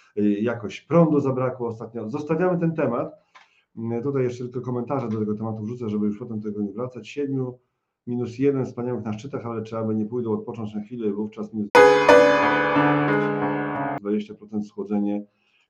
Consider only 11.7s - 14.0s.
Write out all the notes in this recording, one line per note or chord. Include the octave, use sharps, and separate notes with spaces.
D2 G#4 B4
D2 B4 D5
D2
D3
G#3
D2
C#3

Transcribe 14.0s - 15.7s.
20% schłodzenie